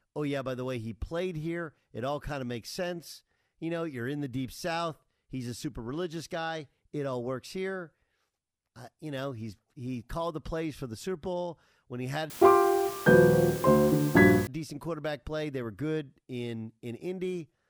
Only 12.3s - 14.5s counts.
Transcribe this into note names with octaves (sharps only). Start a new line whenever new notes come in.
F4 G4 F5 C6 D6
D#1 F3 F#4 B4 G6
D2 C5 C6
D3
A#1 G2 F#4 G#6 B6